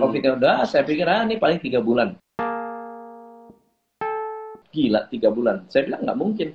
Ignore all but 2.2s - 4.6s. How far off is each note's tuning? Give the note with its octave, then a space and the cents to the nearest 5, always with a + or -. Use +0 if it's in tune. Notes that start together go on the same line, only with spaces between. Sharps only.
A#3 +0 G#4 +0 A5 +0
A4 -15 G5 +40